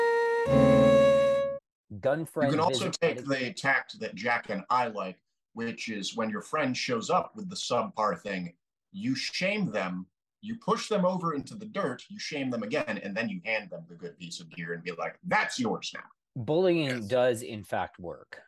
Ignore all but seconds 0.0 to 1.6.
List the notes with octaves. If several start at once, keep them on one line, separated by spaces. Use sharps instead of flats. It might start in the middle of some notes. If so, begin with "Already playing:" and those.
Already playing: A#4
D#2 C#3 A3 C4 C#5